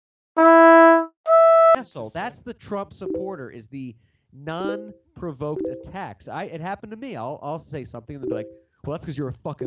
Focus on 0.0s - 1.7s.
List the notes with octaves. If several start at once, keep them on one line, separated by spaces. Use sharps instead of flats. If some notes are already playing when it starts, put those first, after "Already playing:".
E4
E5